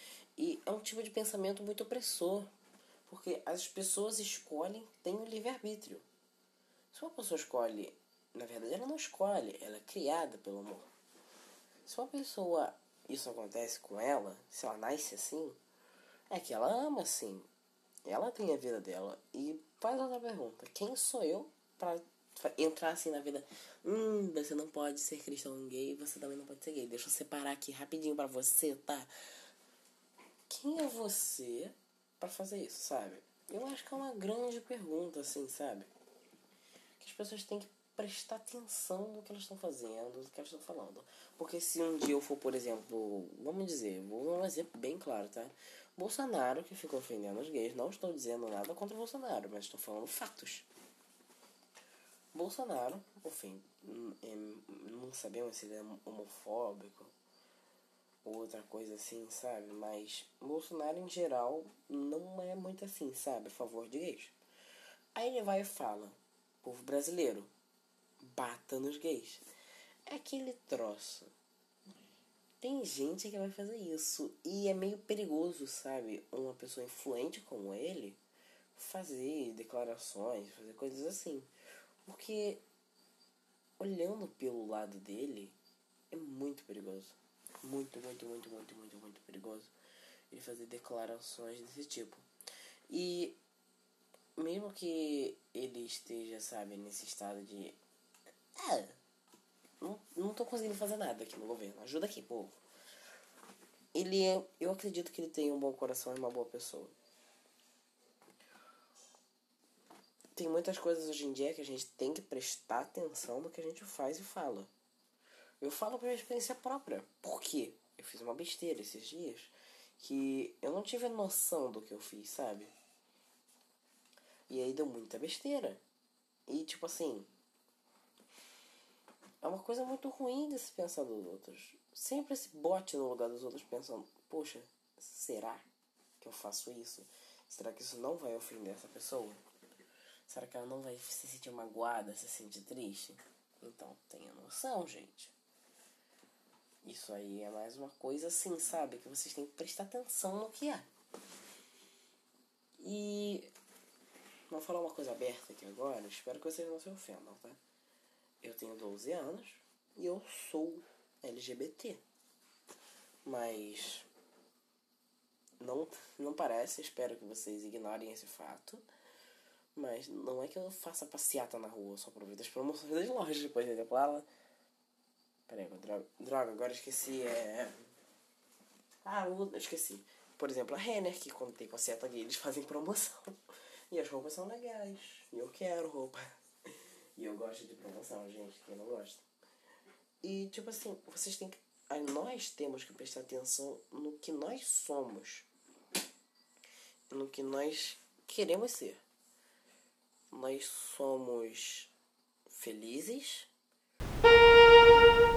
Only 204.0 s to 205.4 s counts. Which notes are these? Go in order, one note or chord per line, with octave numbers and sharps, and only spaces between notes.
A#4